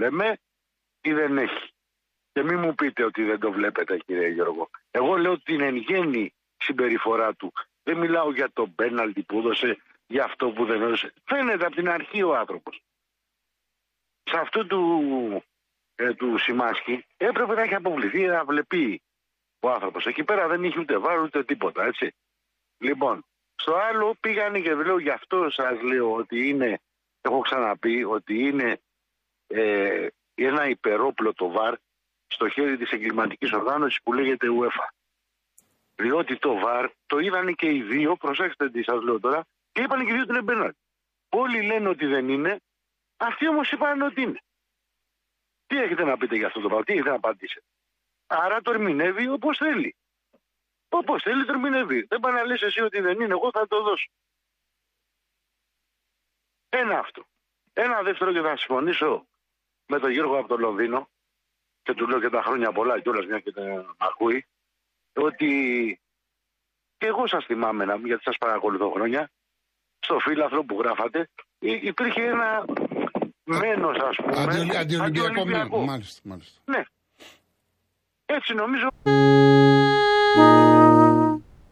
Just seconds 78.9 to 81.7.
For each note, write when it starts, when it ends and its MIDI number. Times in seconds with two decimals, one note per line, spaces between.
79.07 79.99 49
79.07 80.99 68
80.36 81.34 46
80.36 81.33 63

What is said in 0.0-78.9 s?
λέμε ή δεν έχει. Και μην μου πείτε ότι δεν το βλέπετε κύριε Γιώργο. Εγώ λέω την εν γέννη συμπεριφορά του. Δεν μιλάω για το πέναλτι που έδωσε, για αυτό που δεν έδωσε. Φαίνεται από την αρχή ο άνθρωπος. Σε αυτό του, ε, του Σιμάσκι έπρεπε να έχει αποβληθεί να βλέπει ο άνθρωπος. Εκεί πέρα δεν είχε ούτε βάρος ούτε τίποτα έτσι. Λοιπόν, στο άλλο πήγανε και λέω γι' αυτό σας λέω ότι είναι, έχω ξαναπεί ότι είναι ε, ένα υπερόπλο το ΒΑΡ στο χέρι της εγκληματικής οργάνωσης που λέγεται UEFA. Διότι το ΒΑΡ το είδανε και οι δύο, προσέξτε τι σας λέω τώρα, και είπαν και οι δύο ότι είναι πέναλτι. Όλοι λένε ότι δεν είναι, αυτοί όμως είπαν ότι είναι. Τι έχετε να πείτε για αυτό το πράγμα, τι έχετε να απαντήσετε. Άρα το ερμηνεύει όπως θέλει. Όπως θέλει το ερμηνεύει. Δεν πάει να λες εσύ ότι δεν είναι, εγώ θα το δώσω. Ένα αυτό. Ένα δεύτερο και θα συμφωνήσω με τον Γιώργο από το Λονδίνο και του λέω και τα χρόνια πολλά κιόλας μια και τον ακούει ότι και εγώ σας θυμάμαι να γιατί σας παρακολουθώ χρόνια στο φύλαθρο που γράφατε υ- υπήρχε ένα μένος ας πούμε Αντι, αντιολυμπιακό αντιολυμπιακό. μήνυμα. Μάλιστα, μάλιστα. Ναι. Έτσι νομίζω